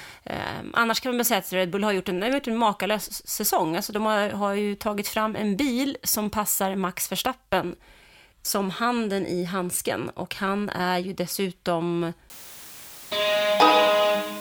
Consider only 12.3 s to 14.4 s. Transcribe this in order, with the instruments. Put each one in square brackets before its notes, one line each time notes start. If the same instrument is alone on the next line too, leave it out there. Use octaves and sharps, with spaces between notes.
[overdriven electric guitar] G#3
[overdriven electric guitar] G#3 [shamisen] D#4 B4 G#5